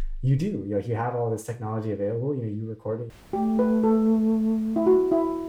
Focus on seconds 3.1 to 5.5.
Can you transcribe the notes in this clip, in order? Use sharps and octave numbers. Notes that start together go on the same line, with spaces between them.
A3 G4
B4
A4
E4
F#4
E4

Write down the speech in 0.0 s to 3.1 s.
you do, you know, you have all this technology available, you know, you record it,